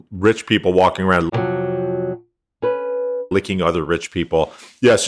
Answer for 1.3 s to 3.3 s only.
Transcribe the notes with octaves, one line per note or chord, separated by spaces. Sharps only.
F2 A2 C3 D#3 F3 F#3
C#4 B4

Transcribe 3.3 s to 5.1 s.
licking other rich people. Yes,